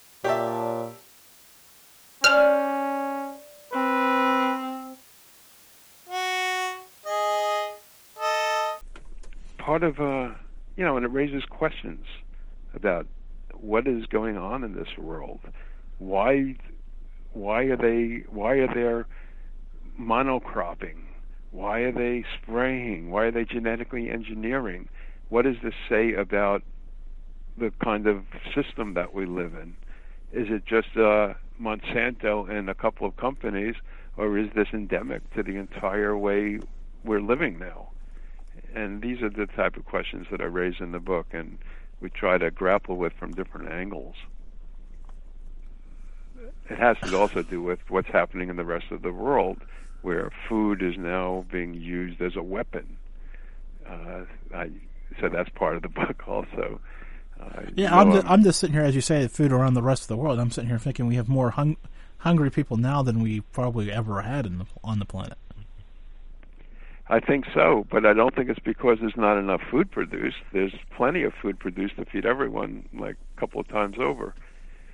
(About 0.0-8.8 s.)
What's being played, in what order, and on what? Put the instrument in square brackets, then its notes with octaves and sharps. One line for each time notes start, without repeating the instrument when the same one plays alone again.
[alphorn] A#2 [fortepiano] G4 E5 [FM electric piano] C#5 D5 A5
[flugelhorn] C#4 [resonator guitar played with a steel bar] C5 D5 G#5 [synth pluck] F6
[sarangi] C4 [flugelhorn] B4
[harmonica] F#4
G#4 D#5
A4 D#5